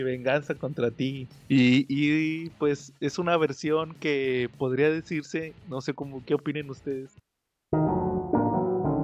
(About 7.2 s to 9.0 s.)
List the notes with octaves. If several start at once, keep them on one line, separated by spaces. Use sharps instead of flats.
D#3
F#1 D2 F3 F#3
A2 A#3 D4
E3 F#3 G3
A#1 D3 D#3 C#4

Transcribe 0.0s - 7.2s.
venganza contra ti. Y, y, pues es una versión que podría decirse, no sé cómo, qué opinen ustedes,